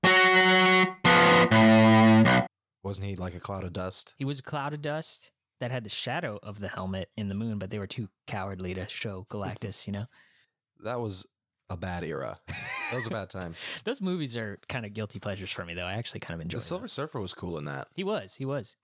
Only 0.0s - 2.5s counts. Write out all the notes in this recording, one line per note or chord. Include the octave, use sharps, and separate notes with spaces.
F#3 F#4
F3 B3
A2
B1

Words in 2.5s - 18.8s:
Wasn't he like a cloud of dust? He was a cloud of dust that had the shadow of the helmet in the moon, but they were too cowardly to show Galactus, you know? That was a bad era. That was a bad time. Those movies are kind of guilty pleasures for me, though. I actually kind of enjoy The. Silver Surfer was cool in that. He was, he was.